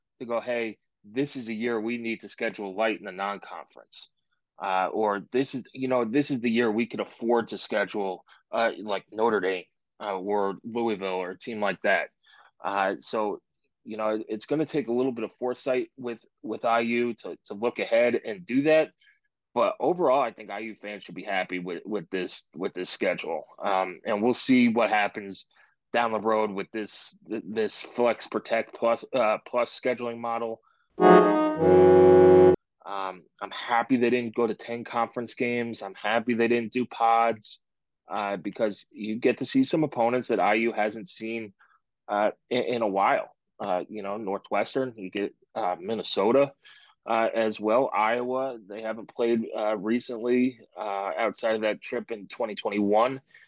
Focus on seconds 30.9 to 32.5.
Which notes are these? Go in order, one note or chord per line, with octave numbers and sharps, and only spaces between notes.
F3 F#3 A3 D#4 F#4 G#4
D#4
F#2 E3